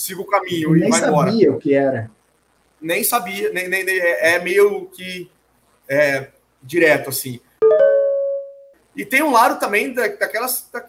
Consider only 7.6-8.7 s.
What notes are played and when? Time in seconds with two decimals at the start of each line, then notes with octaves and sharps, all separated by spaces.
7.62 A4
7.71 D#5
7.79 C#5